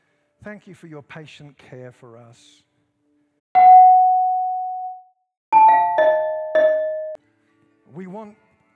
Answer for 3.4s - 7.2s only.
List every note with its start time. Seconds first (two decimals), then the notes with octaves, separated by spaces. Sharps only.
3.55 F#5
5.53 A5
5.68 F5
5.98 D#5
6.55 D#5